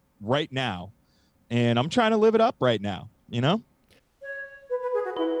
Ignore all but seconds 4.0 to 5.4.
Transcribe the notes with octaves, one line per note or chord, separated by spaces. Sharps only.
C#5
B4
B4
G#4
F#4
E4 B4